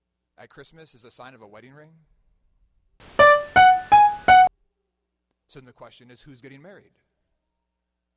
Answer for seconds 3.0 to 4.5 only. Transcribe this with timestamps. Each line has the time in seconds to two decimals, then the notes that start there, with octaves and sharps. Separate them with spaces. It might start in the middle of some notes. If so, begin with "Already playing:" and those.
3.19 D5
3.56 F#5
3.92 G#5
4.28 F#5